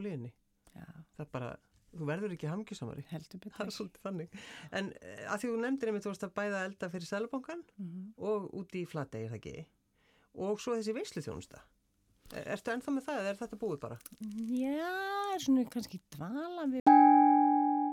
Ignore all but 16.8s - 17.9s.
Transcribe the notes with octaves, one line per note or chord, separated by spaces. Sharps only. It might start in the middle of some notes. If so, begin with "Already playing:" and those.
D4 G5 G#5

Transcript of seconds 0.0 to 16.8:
ólíðinni það er bara þú verður ekki betur það er svolítið þannig en eh, að því þú nefndir einmitt þú varst að bæða elda fyrir Sælubankan mm -hmm. og úti í Flategi það ekki og svo þessi veislu þjónusta Ertu ennþá með það eða er þetta búið bara? Já, er svona kannski dvala, við